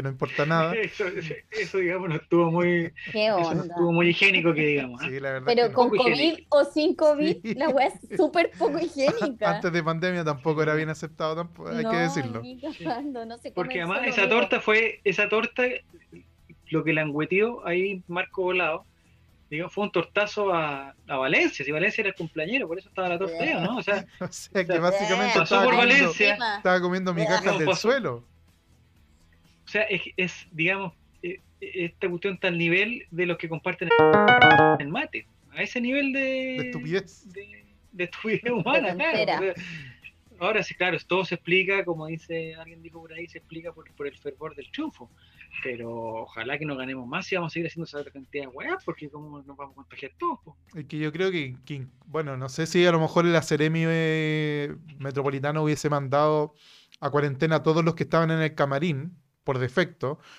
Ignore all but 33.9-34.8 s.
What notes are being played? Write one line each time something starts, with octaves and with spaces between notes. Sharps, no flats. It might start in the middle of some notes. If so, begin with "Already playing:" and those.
Already playing: A#4
D#3
G#3
B3 F#5
D#3 F#5
G#5
D#3